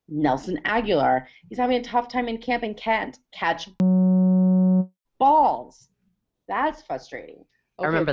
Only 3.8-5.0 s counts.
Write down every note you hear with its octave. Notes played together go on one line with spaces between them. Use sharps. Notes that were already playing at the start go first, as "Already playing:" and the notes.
Already playing: F#3